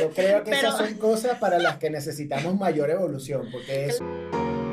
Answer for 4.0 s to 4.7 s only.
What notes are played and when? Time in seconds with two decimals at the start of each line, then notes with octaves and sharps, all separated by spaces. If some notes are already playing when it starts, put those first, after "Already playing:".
Already playing: F2 F3 G#3 B4
4.33 D#2 C#3 F#3 A#3 A#4 A#5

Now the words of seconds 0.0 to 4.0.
Yo creo que pero- esas son cosas para las que necesitamos mayor evolución, porque eso